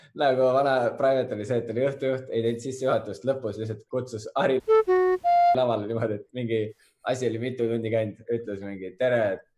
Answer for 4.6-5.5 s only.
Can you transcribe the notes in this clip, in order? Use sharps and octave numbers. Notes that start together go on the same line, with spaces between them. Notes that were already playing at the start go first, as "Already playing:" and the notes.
A4
F#4
F5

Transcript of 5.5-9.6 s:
lavale niimoodi, et mingi asi oli mitu tundi käinud, ütles mingi tere,